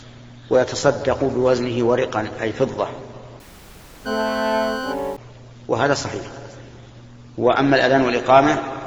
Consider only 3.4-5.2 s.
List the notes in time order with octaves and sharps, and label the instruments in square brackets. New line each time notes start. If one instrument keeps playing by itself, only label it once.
[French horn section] A3 [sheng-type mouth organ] C4 F#6 G6
[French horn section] D3 G3 C#4